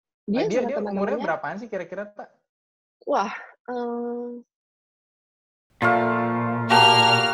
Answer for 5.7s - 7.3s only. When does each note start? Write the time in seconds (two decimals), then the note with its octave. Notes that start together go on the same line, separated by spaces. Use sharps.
5.82 A#2 F3 A3 F5
6.70 A#3 F#4 G4 F5 A5 A#5 F6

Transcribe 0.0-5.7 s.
Dia, nah, dia, sama dia umurnya berapaan sih kira-kira tak? Wah, um,